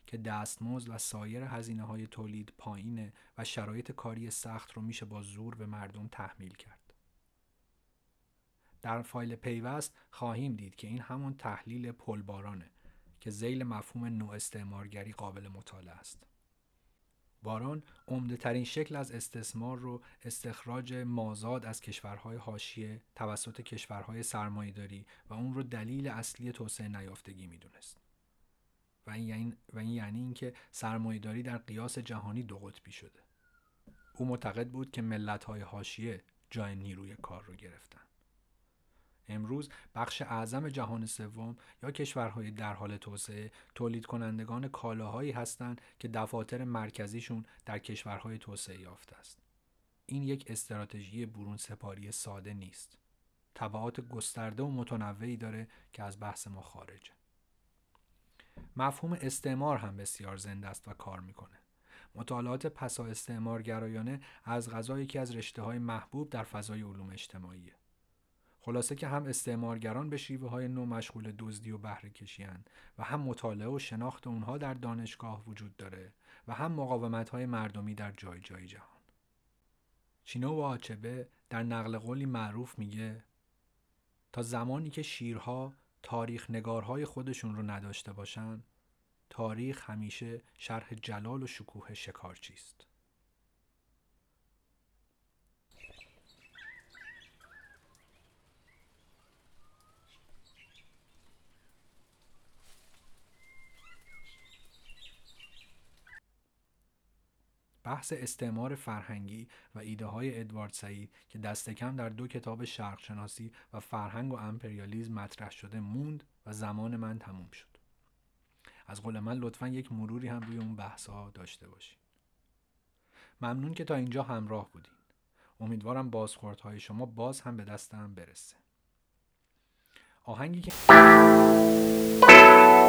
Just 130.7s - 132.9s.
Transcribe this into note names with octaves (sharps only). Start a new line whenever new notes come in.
A2 E3 A3 G4
B4
F#3 B3 E4 A4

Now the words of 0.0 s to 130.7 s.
که دستمزد و سایر هزینه های تولید پایینه و شرایط کاری سخت رو میشه با زور به مردم تحمیل کرد. در فایل پیوست خواهیم دید که این همون تحلیل پلبارانه که زیل مفهوم نوع استعمارگری قابل مطالعه است. باران عمده ترین شکل از استثمار رو استخراج مازاد از کشورهای حاشیه توسط کشورهای سرمایهداری و اون رو دلیل اصلی توسعه نیافتگی می‌دونست. و این یعنی, و این یعنی اینکه سرمایهداری در قیاس جهانی دو قطبی شده. او معتقد بود که ملت‌های حاشیه جای نیروی کار رو گرفتن. امروز بخش اعظم جهان سوم یا کشورهای در حال توسعه تولید کنندگان کالاهایی هستند که دفاتر مرکزیشون در کشورهای توسعه یافته است. این یک استراتژی برون سپاری ساده نیست. تبعات گسترده و متنوعی داره که از بحث ما خارجه. مفهوم استعمار هم بسیار زنده است و کار می‌کنه. مطالعات پسا استعمارگرایانه از غذا یکی از رشته های محبوب در فضای علوم اجتماعیه. خلاصه که هم استعمارگران به شیوه های نو مشغول دزدی و بهره کشیان و هم مطالعه و شناخت اونها در دانشگاه وجود داره و هم مقاومت های مردمی در جای جای جهان. چینو و آچبه در نقل قولی معروف میگه تا زمانی که شیرها تاریخ نگارهای خودشون رو نداشته باشن تاریخ همیشه شرح جلال و شکوه شکارچی بحث استعمار فرهنگی و ایده های ادوارد سعید که دست کم در دو کتاب شرقشناسی و فرهنگ و امپریالیزم مطرح شده موند و زمان من تموم شد. از قول من لطفا یک مروری هم روی اون بحث ها داشته باشین. ممنون که تا اینجا همراه بودین. امیدوارم بازخوردهای شما باز هم به دستم برسه. آهنگی که